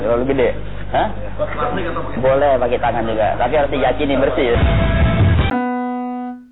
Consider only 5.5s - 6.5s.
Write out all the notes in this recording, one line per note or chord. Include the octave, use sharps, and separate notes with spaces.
B3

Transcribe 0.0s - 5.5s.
Terlalu gede. Hah? Boleh pakai tangan juga, tapi harus diyakini bersih.